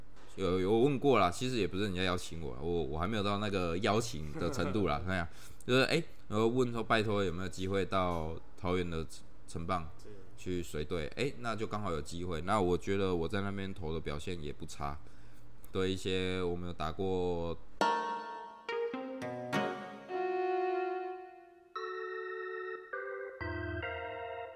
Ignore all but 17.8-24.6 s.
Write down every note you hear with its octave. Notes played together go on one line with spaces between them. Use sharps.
A3 A#4 A5
G#4 A#4
C4
B2
G#3 A#3 C#4 F#4 D#5
F4 F#4
F#4 A4 E6 A#6
G4 B4 C5
E2 G#2 D#4 F4 E5 G6
A#4 C5 E5 F5 A#5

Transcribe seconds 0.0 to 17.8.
有有问过啦，其实也不是人家邀请我，我我还没有到那个邀请的程度啦， 看呀，就是哎、然后问说拜托有没有机会到桃园的城棒是去随队，哎、那就刚好有机会。那我觉得我在那边投的表现也不差，对一些我们有打过